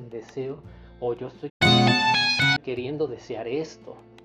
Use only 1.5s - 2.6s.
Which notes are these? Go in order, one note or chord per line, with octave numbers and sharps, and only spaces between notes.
B2 G#3 C#4 F4 F#5
A5
G#5
C#3 F#5